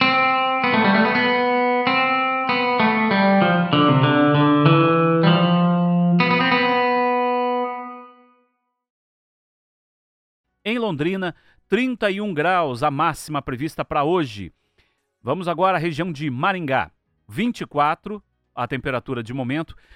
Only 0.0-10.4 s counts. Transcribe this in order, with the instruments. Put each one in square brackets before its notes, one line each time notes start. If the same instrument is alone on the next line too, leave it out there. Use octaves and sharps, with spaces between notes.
[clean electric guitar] C4
B3
A3
G3
A3
B3
B3
C4
B3
A3
G3
F3
D3
C3
D3
D3
E3
G3
F3
B3
B3
C4
B3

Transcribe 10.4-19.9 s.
em Londrina, 31 graus a máxima prevista para hoje. Vamos agora à região de Maringá. 24 a temperatura de momento,